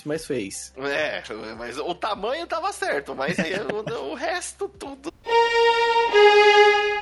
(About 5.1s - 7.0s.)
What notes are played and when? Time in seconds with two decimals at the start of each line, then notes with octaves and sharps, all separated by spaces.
5.29 A#4
6.12 G#4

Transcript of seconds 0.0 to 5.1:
mas fez. É, mas o tamanho tava certo, mas o, o resto tudo